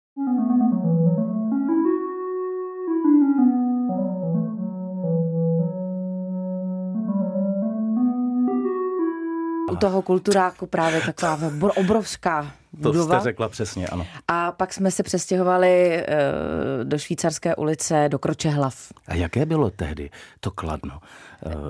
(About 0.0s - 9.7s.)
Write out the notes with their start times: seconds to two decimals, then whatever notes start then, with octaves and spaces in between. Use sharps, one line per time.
0.16 C#4
0.27 B3
0.38 A3
0.50 B3
0.61 A3
0.72 F#3
0.84 E3
0.95 E3
1.06 F#3
1.18 A3
1.52 C#4
1.69 E4
1.85 F#4
2.87 E4
3.04 D4
3.22 C#4
3.38 B3
3.89 F#3
3.98 G3
4.05 F#3
4.23 E3
4.35 A3
4.57 F#3
4.91 F#3
5.03 E3
5.29 E3
5.59 F#3
6.27 F#3
6.61 F#3
6.95 A3
7.08 G3
7.21 F#3
7.34 G3
7.55 G3
7.62 A3
7.97 B3
8.31 B3
8.48 G4
8.65 F#4
8.91 F#4
8.99 E4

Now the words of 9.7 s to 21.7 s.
u toho kulturáku právě taková obrovská budova. To jste řekla přesně, ano. A pak jsme se přestěhovali eh, do švýcarské ulice, do Kročehlav. A jaké bylo tehdy to Kladno eh,